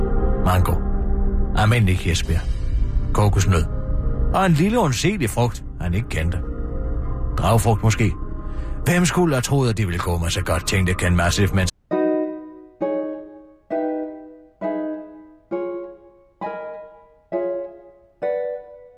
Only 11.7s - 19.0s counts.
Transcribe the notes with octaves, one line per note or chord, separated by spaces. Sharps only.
D#4 F#4 B4 D#5
D#4 G#4 C#5
D#4 G4 B4 E5
D#4 G#4 B4 E5
F4 G#4 C#5
A#4 D#5 G#5 B5
F4 G#4 C#5 E5
B4 D5 F#5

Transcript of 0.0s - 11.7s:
mango, almindelig kirsebær, kokosnød og en lille undselig frugt, han ikke kendte. Dragfrugt måske. Hvem skulle have troet, at det ville gå mig så godt, tænkte Ken Massive, mens